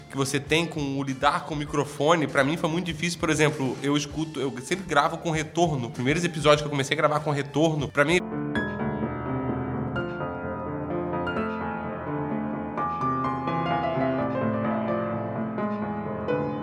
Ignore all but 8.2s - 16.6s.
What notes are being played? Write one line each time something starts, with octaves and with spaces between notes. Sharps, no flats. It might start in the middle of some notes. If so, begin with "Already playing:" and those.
Already playing: D2 D3 F3 A3
D3
E1 G#6
D2
E1
C3
E1
D2
F3 F6
F2
F1
D3
F3
F2
F6
A3 E6
E2
F1
D3
A3
E2
E2 D6
C3 D6
E2 C6
E3 G#5
E2 F5
E5
C3
E5
A1 D5
C5
A2
D5
A1
E5
F3 D5
A1
A2
G#3
E2
F1
D3 B4